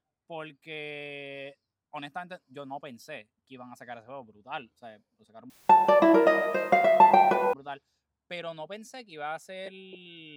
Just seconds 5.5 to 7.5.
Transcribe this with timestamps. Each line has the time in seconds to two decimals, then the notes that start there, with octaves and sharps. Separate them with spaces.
5.69 A5
5.88 D5
6.02 E4
6.14 A#4
6.27 D#5
6.54 C5
6.72 F5
6.84 E5
7.00 A5
7.13 G5
7.31 B4